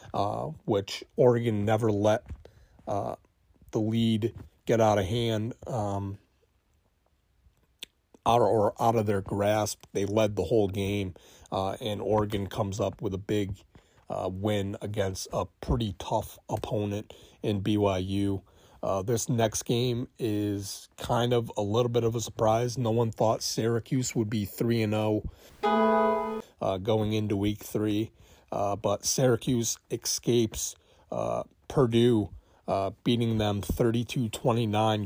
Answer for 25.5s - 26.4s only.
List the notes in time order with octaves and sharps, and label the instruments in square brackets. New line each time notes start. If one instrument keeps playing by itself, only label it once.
[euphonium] A3 [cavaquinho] G#4 B4